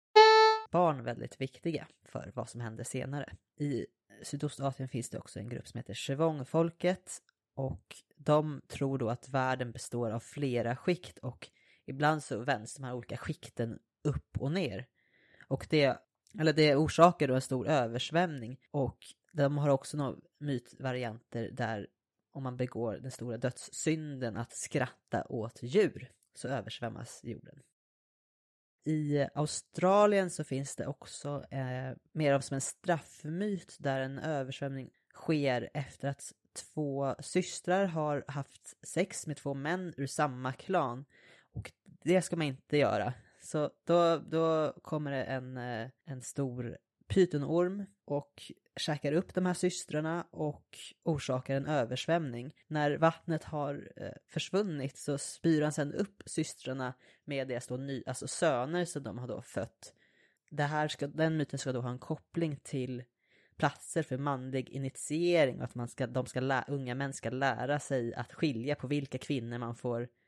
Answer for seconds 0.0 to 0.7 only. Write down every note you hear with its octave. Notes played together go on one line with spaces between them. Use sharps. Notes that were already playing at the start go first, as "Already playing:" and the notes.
A4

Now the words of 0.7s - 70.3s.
barn väldigt viktiga för vad som händer senare. I Sydostasien finns det också en grupp som heter Chevong-folket och de tror då att världen består av flera skikt och ibland så vänds de här olika skikten upp och ner. Och det, eller det orsakar då en stor översvämning och de har också några mytvarianter där om man begår den stora dödssynden att skratta åt djur så översvämmas jorden. I Australien så finns det också eh, mer av som en straffmyt där en översvämning sker efter att två systrar har haft sex med två män ur samma klan. Och det ska man inte göra. Så då, då kommer det en, eh, en stor pytonorm och käkar upp de här systrarna och orsakar en översvämning. När vattnet har eh, försvunnit så spyr han sedan upp systrarna med deras då ny, alltså söner som de har då fött. Det här ska, den myten ska då ha en koppling till platser för manlig initiering och att man ska, de ska lä, unga män ska lära sig att skilja på vilka kvinnor man får